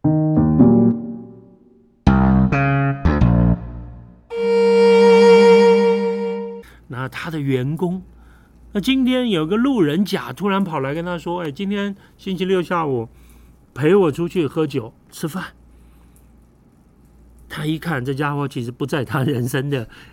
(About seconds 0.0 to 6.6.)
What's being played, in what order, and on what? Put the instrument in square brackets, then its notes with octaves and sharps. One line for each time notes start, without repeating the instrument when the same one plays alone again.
[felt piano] D#3
D#2
A#2 F#3 G3
[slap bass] C2
C#3
D2
A#1
[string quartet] G3 A#4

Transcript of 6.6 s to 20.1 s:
那他的员工。那今天有个路人甲突然跑来跟他说：“哎，今天星期六下午陪我出去喝酒吃饭。”他一看，这家伙其实不在他人生的。